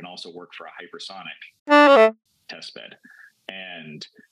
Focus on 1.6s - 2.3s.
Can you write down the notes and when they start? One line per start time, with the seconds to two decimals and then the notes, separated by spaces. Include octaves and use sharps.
1.70 D4
1.87 C#4
1.96 A3